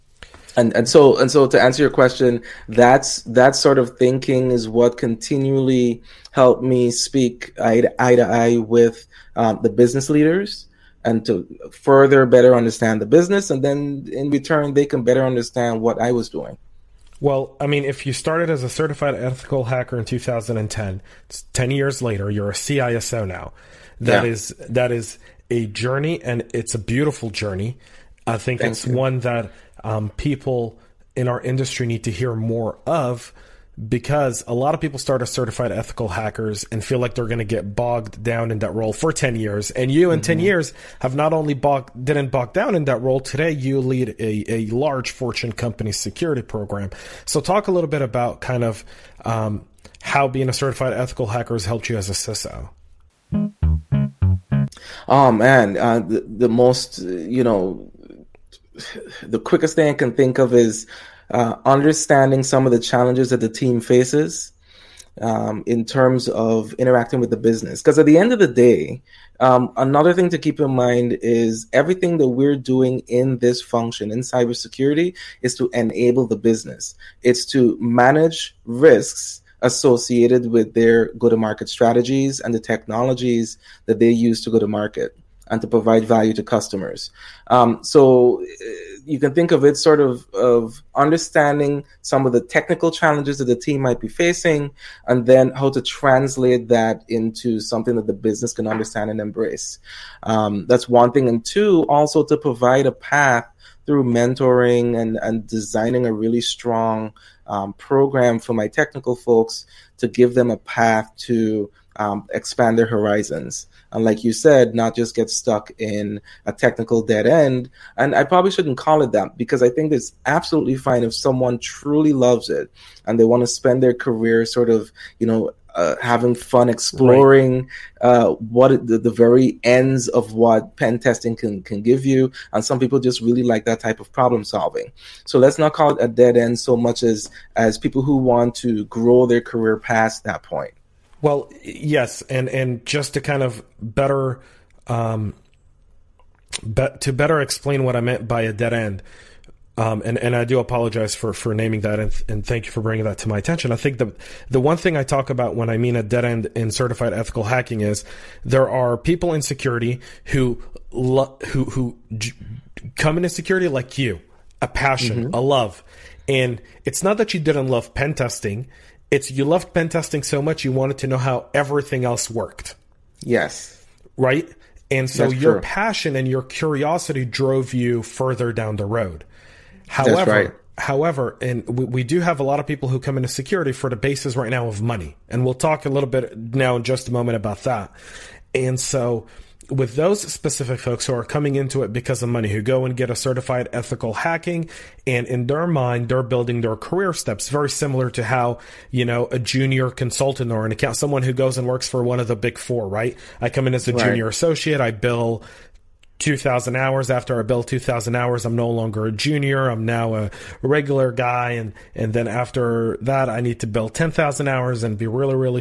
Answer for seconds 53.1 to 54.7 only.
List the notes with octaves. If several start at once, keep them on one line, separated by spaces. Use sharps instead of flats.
E3 G#3
D#2
C#3 G#3
F#2
C#3 G#3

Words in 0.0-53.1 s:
and and so and so to answer your question that's that sort of thinking is what continually helped me speak eye to eye, to eye with um, the business leaders and to further better understand the business and then in return they can better understand what i was doing well, I mean, if you started as a certified ethical hacker in 2010, 10 years later, you're a CISO now. That yeah. is that is a journey, and it's a beautiful journey. I think Thank it's you. one that um, people in our industry need to hear more of because a lot of people start as certified ethical hackers and feel like they're going to get bogged down in that role for 10 years. And you in mm-hmm. 10 years have not only bogged didn't bog down in that role today you lead a, a large fortune company security program. So talk a little bit about kind of um, how being a certified ethical hacker has helped you as a ciso